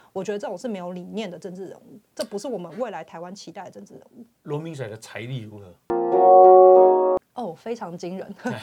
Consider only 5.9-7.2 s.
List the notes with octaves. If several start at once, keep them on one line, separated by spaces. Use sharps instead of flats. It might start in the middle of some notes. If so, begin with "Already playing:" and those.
Already playing: F3 A#3 C4 F4
F#3 C#4 F#4 A#4
F#3 C#4 F#4 A#4
A#3 D#4 G#4 C#5